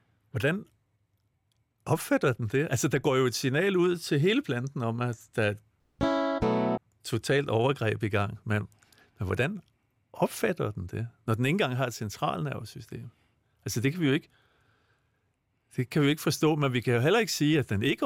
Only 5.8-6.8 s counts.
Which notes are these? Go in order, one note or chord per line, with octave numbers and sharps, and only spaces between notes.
C#4 E4
B2 F#3 A3 B3 E4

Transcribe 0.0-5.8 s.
hvordan opfatter den det? Altså, der går jo et signal ud til hele planten om, at der er